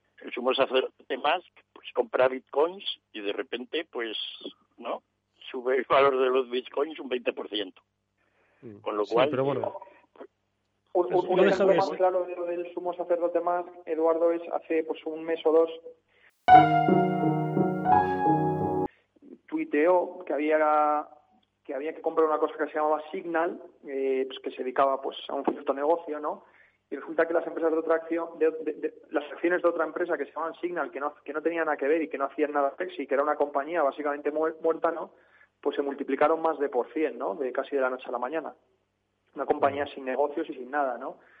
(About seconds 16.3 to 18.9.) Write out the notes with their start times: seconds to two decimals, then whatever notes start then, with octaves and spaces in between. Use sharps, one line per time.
16.48 F#5
16.54 D#3 F5
16.88 F#3
17.23 D#3
17.57 F#3
17.85 F#5
17.91 F#2 G#5
18.25 D#3
18.60 F#2